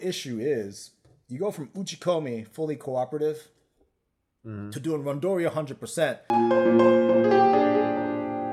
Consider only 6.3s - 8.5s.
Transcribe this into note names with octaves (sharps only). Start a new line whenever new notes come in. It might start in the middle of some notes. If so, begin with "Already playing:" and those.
Already playing: A#2 G#5
C5
A#2
C5
A#2 C5
G#4
G4
D4 G#4
G#4
D4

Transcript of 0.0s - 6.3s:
issue is you go from uchikomi fully cooperative Mm-hmm. to doing randori 100%.